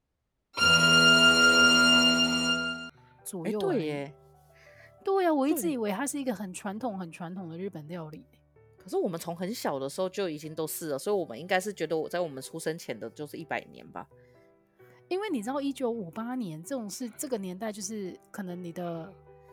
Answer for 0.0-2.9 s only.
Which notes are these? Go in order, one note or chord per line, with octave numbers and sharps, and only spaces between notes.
E2 F6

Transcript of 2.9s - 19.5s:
左右。对耶。对呀、啊，我一直以为它是一个很传统、很传统的日本料理。可是我们从很小的时候就已经都是了，所以我们应该是觉得我在我们出生前的就是一百年吧。因为你知道，一九五八年这种是这个年代，就是可能你的